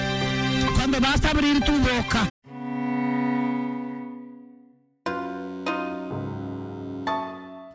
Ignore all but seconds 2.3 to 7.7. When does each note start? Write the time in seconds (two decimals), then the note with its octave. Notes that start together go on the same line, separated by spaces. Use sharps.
2.49 C#3 B3
5.06 F#2 F4 B4 G6
5.66 D#4 F4
6.10 C#2 G#2
7.07 E5 A5 C#6 D#6